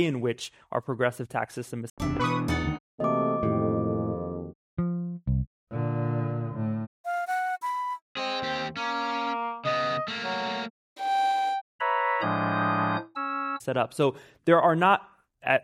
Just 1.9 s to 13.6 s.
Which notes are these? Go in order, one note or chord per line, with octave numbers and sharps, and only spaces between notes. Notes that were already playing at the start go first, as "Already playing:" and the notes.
F#1 E2 C3 D4 E5
B2 E3 B4 C#6 D#6
E2 D#4 F#5 A6
D2 D#3
C3 E3 A3 A#3 F#4 D#5 D6
F2 A2 D#3 G4
F3
C2
A#2 D3
A2
F5
F#5
B5
C4 G#4 D#5
D#2 G4
A#3 C#4
C#3 B3 D#5
A3 A#3
F#3
G5
B4 C#5 E5 A#5 B5
A2 F3 G#3 D4 D#6 G6
C#4 E6